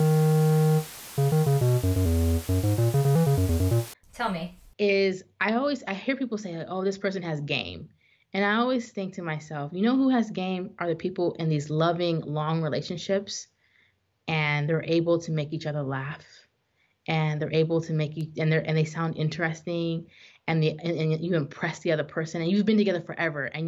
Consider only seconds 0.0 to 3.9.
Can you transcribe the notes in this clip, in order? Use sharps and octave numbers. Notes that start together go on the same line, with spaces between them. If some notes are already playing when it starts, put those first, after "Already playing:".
Already playing: D#3
C#3
D#3
C#3
B2
F#2
F#2
E2
F#2
G#2
A#2
C#3
C#3
E3
C#3
F#2
E2
F#2
A#2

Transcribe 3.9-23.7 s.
Tell me. Is I always I hear people say like, "Oh, this person has game." And I always think to myself, you know who has game are the people in these loving long relationships and they're able to make each other laugh and they're able to make you and they're and they sound interesting and the and, and, you impress the other person and you've been together forever and